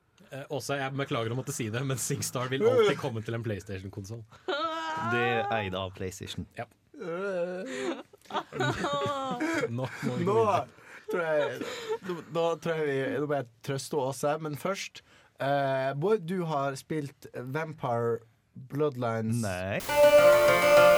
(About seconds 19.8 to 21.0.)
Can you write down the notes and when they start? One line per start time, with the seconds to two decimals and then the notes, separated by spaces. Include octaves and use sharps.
19.89 D4
20.03 D4
20.18 F3
20.32 A3
20.48 F3
20.62 D4
20.77 F3